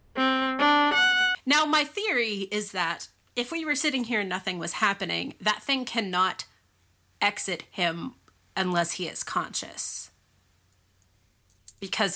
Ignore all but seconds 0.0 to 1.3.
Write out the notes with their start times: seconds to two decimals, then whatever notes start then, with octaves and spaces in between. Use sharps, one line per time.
0.17 C4
0.60 D4
0.94 F#5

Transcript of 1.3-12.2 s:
Now, my theory is that if we were sitting here and nothing was happening, that thing cannot exit him unless he is conscious. Because